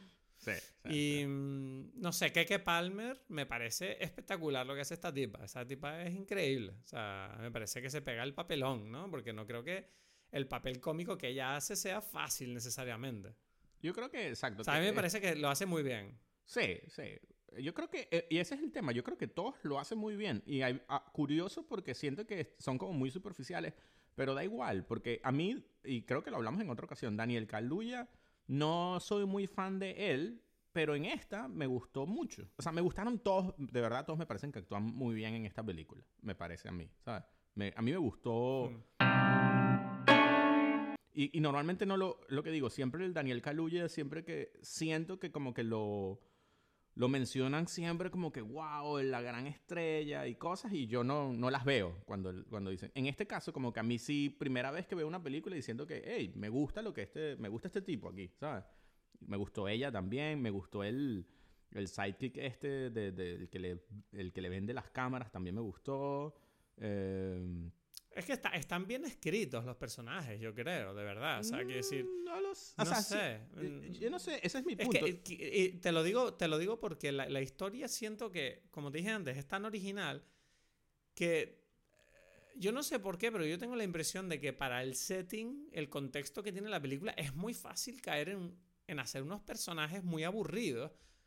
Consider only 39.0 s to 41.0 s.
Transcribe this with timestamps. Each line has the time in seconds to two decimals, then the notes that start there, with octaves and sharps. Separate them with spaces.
39.01 B1 C3 G3
40.08 A3 C#4 D4 C#5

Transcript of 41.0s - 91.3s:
Y, y normalmente no lo, lo que digo, siempre el Daniel Kaluuya, siempre que siento que como que lo lo mencionan siempre como que, wow, la gran estrella y cosas, y yo no, no las veo cuando, cuando dicen. En este caso, como que a mí sí, primera vez que veo una película diciendo que, hey, me gusta lo que este, me gusta este tipo aquí, ¿sabes? Me gustó ella también, me gustó el, el sidekick este, de, el, que le, el que le vende las cámaras, también me gustó. Eh, Es que está, están bien escritos los personajes, yo creo, de verdad. O sea, quiero decir. Mm, No lo No eh, sé. Mm. Yo no sé, ese es mi Es punto. que, que- y te lo digo, te lo digo porque la, la historia siento que, como te dije antes, es tan original que eh, yo no sé por qué, pero yo tengo la impresión de que para el setting, el contexto que tiene la película, es muy fácil caer en, en hacer unos personajes muy aburridos,